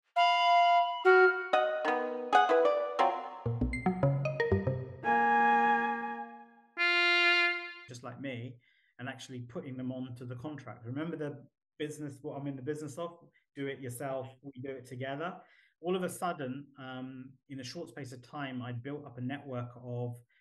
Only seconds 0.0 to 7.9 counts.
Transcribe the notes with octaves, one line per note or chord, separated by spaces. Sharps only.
F5 B5
F#4 F6
D#5 F#5
D#3 B3
G#4 F#5
E4 B4
D5
F#3 C4 F4
A#2
B1
C7
F#3
C#3
D#5
A#4
G2
C3
A#3 G#5
F4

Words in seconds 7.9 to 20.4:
just like me, and actually putting them onto the contract. Remember the business, what I'm in the business of? Do it yourself, we do it together. All of a sudden, um, in a short space of time, I'd built up a network of